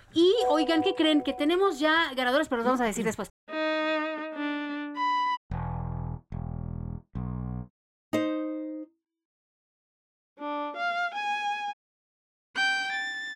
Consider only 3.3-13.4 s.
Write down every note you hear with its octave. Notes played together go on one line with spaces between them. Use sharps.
D#4
D4
B5
E1
E1
B1
D#4 C5
D4
F5
G#5
G5 G6
A6